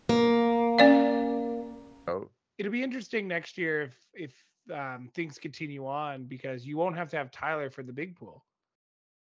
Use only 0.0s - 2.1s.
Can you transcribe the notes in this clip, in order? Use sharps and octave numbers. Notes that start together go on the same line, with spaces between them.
A#3
C#4 D5 F5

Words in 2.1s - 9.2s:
out it'll be interesting next year if if um, things continue on because you won't have to have Tyler for the big pool